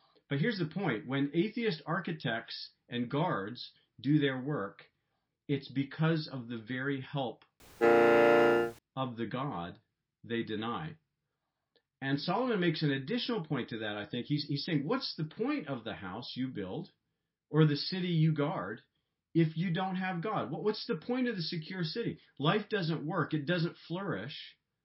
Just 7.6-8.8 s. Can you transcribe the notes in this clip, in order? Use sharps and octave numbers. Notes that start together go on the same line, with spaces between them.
F2 A#2 D3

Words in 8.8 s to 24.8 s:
of the God they deny. And Solomon makes an additional point to that, I think. He's, he's saying, what's the point of the house you build or the city you guard if you don't have God? What, what's the point of the secure city? Life doesn't work, it doesn't flourish